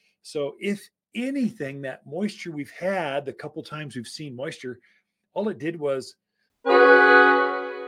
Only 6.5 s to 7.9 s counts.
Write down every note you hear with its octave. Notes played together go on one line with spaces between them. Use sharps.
C#4 F#4 G#4 B4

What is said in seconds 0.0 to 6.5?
So if anything, that moisture we've had, the couple times we've seen moisture, all it did was